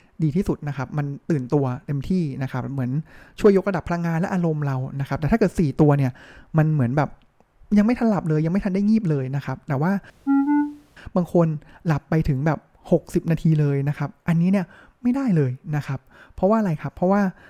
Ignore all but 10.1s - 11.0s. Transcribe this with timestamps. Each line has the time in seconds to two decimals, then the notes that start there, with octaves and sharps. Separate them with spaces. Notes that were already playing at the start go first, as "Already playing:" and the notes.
10.26 C#4
10.46 D4